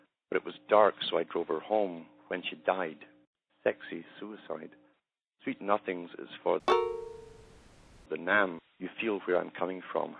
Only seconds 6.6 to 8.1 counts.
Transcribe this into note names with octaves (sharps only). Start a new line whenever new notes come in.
F#4 A4 A#4